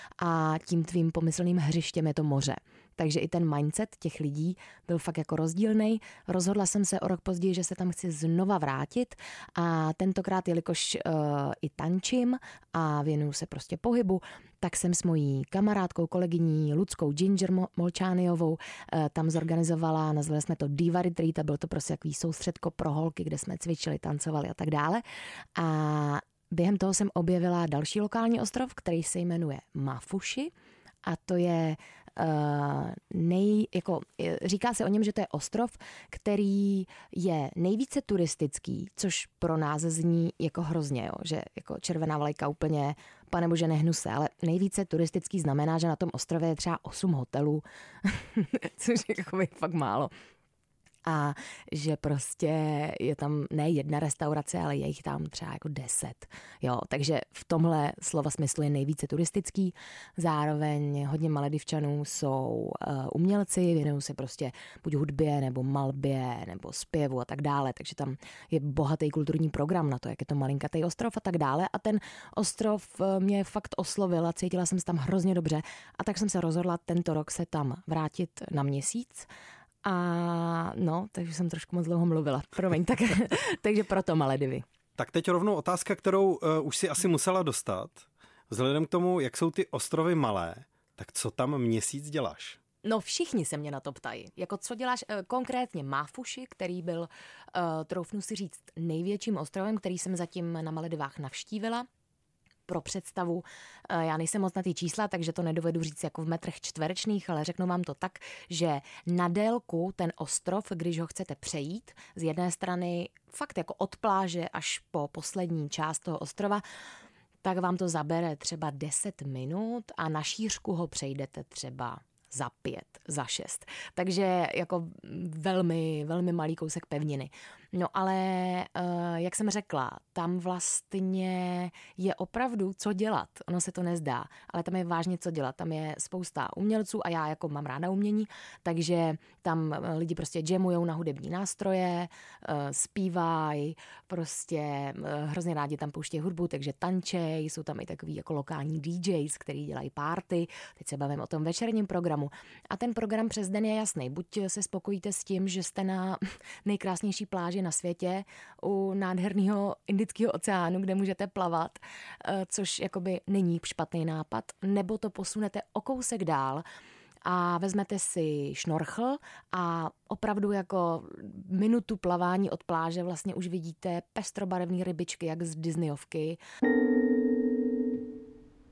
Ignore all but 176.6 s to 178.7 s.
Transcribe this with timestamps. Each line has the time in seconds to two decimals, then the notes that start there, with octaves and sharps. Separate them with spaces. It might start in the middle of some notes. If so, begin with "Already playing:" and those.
176.62 B3 C4 D4 A4 A#4 A#6